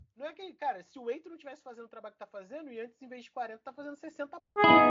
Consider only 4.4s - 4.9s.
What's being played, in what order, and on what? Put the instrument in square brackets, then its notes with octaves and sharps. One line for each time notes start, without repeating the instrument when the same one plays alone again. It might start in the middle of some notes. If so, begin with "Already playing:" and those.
[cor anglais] G#4
[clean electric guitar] E4
B3 D#4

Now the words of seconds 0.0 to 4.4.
Não é que, cara, se o Eiton não tivesse fazendo o trabalho que tá fazendo, o Yannis, em vez de 40, tá fazendo 60